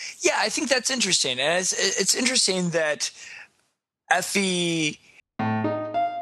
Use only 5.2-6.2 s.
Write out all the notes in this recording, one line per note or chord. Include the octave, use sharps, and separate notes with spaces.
A2
D#4
F5